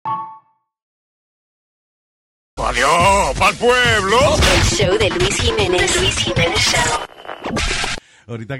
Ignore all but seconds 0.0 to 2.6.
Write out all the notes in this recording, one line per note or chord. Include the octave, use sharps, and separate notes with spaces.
A5 C#6